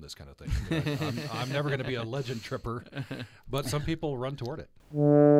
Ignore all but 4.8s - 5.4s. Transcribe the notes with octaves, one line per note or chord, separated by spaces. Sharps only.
D3